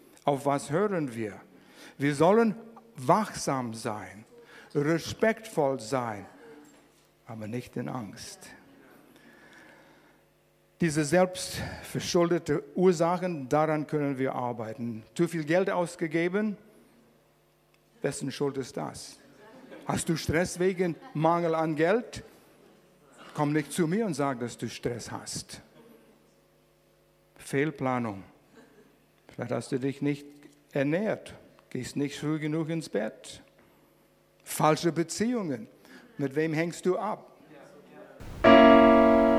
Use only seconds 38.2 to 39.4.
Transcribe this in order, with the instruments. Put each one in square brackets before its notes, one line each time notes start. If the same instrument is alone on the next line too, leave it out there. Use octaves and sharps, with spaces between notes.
[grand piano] A#3 C#4 E4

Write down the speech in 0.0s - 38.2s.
Auf was hören wir? Wir sollen wachsam sein, respektvoll sein, aber nicht in Angst. Diese selbstverschuldete Ursachen, daran können wir arbeiten. Zu viel Geld ausgegeben, wessen Schuld ist das? Hast du Stress wegen Mangel an Geld? Komm nicht zu mir und sag, dass du Stress hast. Fehlplanung. Vielleicht hast du dich nicht ernährt, gehst nicht früh genug ins Bett. Falsche Beziehungen. Mit wem hängst du ab?